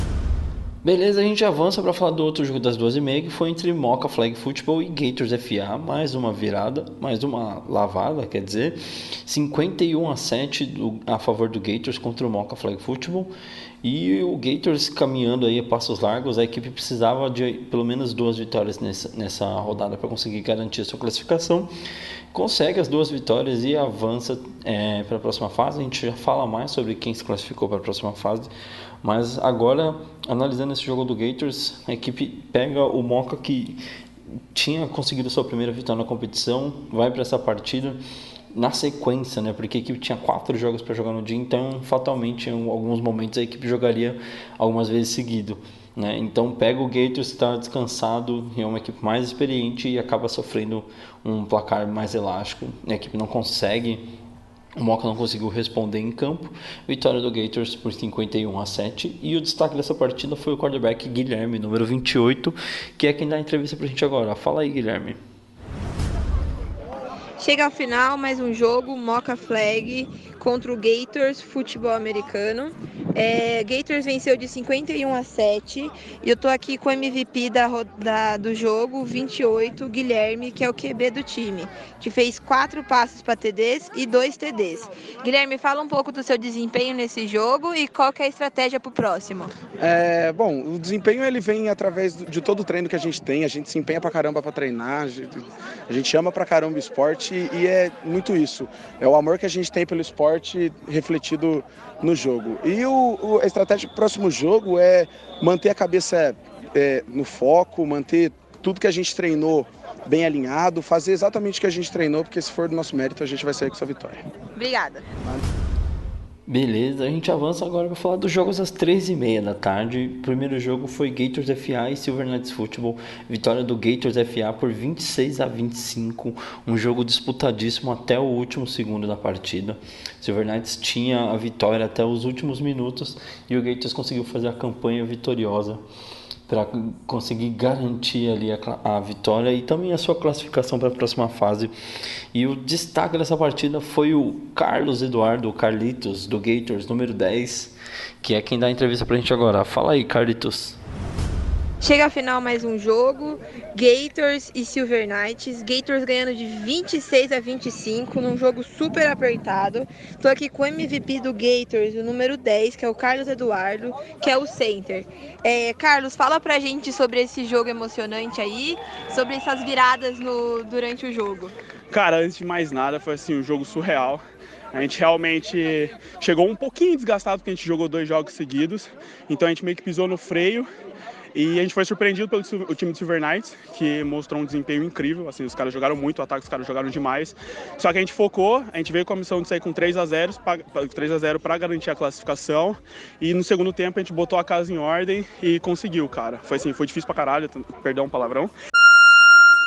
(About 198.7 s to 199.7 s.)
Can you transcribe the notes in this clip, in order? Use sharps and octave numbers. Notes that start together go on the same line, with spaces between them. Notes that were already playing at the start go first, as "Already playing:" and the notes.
F6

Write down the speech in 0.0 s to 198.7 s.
Beleza, a gente avança para falar do outro jogo das duas e meia, que foi entre Mocha Flag Football e Gators FA. Mais uma virada, mais uma lavada, quer dizer, 51 a 7 do, a favor do Gators contra o Mocha Flag Football. E o Gators caminhando aí a passos largos, a equipe precisava de pelo menos duas vitórias nessa, nessa rodada para conseguir garantir a sua classificação. Consegue as duas vitórias e avança é, para a próxima fase. A gente já fala mais sobre quem se classificou para a próxima fase. Mas agora, analisando esse jogo do Gators, a equipe pega o Moca que tinha conseguido sua primeira vitória na competição, vai para essa partida na sequência, né? Porque a equipe tinha quatro jogos para jogar no dia, então fatalmente em alguns momentos a equipe jogaria algumas vezes seguido. Né? Então pega o Gators está descansado, é uma equipe mais experiente e acaba sofrendo um placar mais elástico. A equipe não consegue O Moca não conseguiu responder em campo. Vitória do Gators por 51 a 7. E o destaque dessa partida foi o quarterback Guilherme, número 28, que é quem dá a entrevista pra gente agora. Fala aí, Guilherme. Chega ao final mais um jogo, Moca Flag contra o Gators Futebol Americano. É, Gators venceu de 51 a 7 e eu tô aqui com o MVP da, da, do jogo, 28, Guilherme, que é o QB do time, que fez quatro passos para TDs e dois TDs. Guilherme, fala um pouco do seu desempenho nesse jogo e qual que é a estratégia para o próximo. É, bom, o desempenho ele vem através de todo o treino que a gente tem, a gente se empenha pra caramba para treinar, a gente, a gente ama pra caramba o esporte e é muito isso, é o amor que a gente tem pelo esporte refletido no jogo. E o, o, a estratégia para o próximo jogo é manter a cabeça é, no foco, manter tudo que a gente treinou bem alinhado, fazer exatamente o que a gente treinou, porque se for do nosso mérito, a gente vai sair com essa vitória. Obrigada. Beleza, a gente avança agora para falar dos jogos às 3h30 da tarde. O primeiro jogo foi Gators FA e Silver Knights Football. Vitória do Gators FA por 26 a 25. Um jogo disputadíssimo até o último segundo da partida. Silver Knights tinha a vitória até os últimos minutos e o Gators conseguiu fazer a campanha vitoriosa para conseguir garantir ali a, a, vitória e também a sua classificação para a próxima fase. E o destaque dessa partida foi o Carlos Eduardo Carlitos, do Gators, número 10, que é quem dá a entrevista para a gente agora. Fala aí, Carlitos. Chega a final mais um jogo, Gators e Silver Knights. Gators ganhando de 26 a 25 num jogo super apertado. Tô aqui com o MVP do Gators, o número 10, que é o Carlos Eduardo, que é o center. É, Carlos, fala pra gente sobre esse jogo emocionante aí, sobre essas viradas no, durante o jogo. Cara, antes de mais nada, foi assim um jogo surreal. A gente realmente chegou um pouquinho desgastado porque a gente jogou dois jogos seguidos. Então a gente meio que pisou no freio e a gente foi surpreendido pelo o time do Silver Knights, que mostrou um desempenho incrível. Assim, os caras jogaram muito, o ataque os caras jogaram demais. Só que a gente focou, a gente veio com a missão de sair com 3 a 0 3 a 0 para garantir a classificação. E no segundo tempo a gente botou a casa em ordem e conseguiu, cara. Foi assim, foi difícil pra caralho, perdão o palavrão.